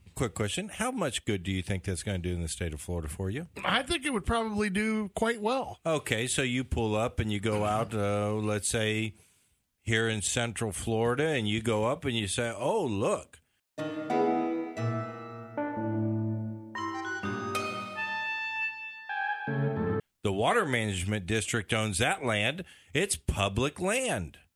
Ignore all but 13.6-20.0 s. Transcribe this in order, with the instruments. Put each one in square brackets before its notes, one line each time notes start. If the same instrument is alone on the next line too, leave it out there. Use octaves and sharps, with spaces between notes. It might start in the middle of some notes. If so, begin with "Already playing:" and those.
[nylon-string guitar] D#3 D4 D#5
[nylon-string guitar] B3 E4 [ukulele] G#4 B4 F#5
[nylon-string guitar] A#2 E5
[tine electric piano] D4
A2
[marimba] G2 E4 [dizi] C6
[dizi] G5
[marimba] F#4 [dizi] F#6
[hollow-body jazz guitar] G2 A#2 [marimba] D4 G4 [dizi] D#6
[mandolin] D#5
[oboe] A5
[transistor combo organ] G5 G#5
C#3 A3
F2 G#2 A4